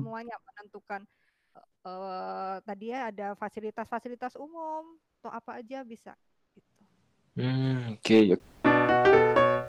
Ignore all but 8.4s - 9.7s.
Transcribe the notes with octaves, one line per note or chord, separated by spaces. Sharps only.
B2 D4
B2 F#4
G4
B2 A4
B2 C#5